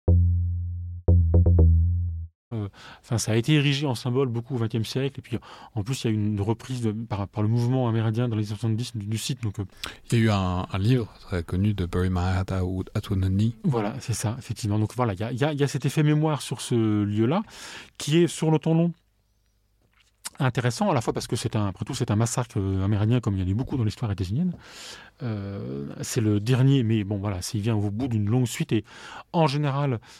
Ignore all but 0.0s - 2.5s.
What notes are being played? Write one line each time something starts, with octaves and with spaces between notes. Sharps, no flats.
F2
F2
E2
F2
F2
E2
F2
E2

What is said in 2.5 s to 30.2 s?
Euh, enfin, ça a été érigé en symbole beaucoup au XXe siècle, et puis en plus il y a eu une reprise de, par, par, le mouvement amérindien dans les années 70 du, du site. Donc, euh... il y a eu un, un, livre très connu de Bury My Heart at Wounded Voilà, c'est ça, effectivement. Donc voilà, il y a, y, a, y a, cet effet mémoire sur ce lieu-là, qui est sur le temps long intéressant à la fois parce que c'est un, après tout, c'est un massacre amérindien comme il y en a eu beaucoup dans l'histoire états-unienne. Euh, c'est le dernier, mais bon voilà, il vient au bout d'une longue suite et en général,